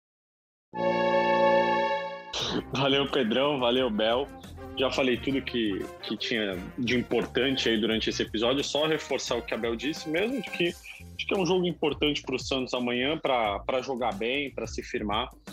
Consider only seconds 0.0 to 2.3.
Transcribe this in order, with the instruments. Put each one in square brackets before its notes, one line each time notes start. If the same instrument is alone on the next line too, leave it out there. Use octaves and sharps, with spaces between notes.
[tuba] A#1 [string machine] C#5 [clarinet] A5